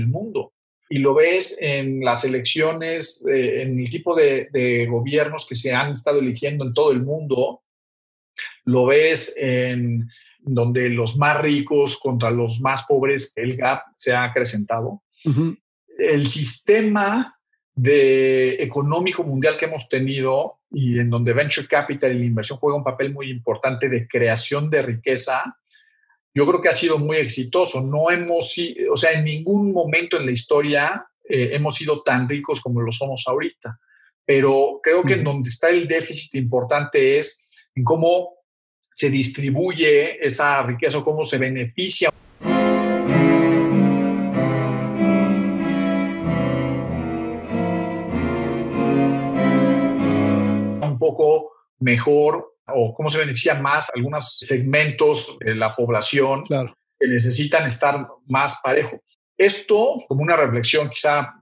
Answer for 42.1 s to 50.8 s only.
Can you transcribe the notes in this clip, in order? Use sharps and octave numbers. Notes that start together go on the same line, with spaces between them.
E3 G#3 C4 F4
C#3 E3 G#3 E4
C#3 G3 A#3
C3 E3 G#3 C4
G#2 G3 C#4 E4
E3 G3 C#4 E4
E2 C3 E3 G3 C#4
E2 E3 A#3
G#2 F3 A#3 E4
E2 C#3 E3 A#3 F4
C#3 F3 A#3 F4
C#3 G3 C4 E4
G#2 E3 G#3 C#4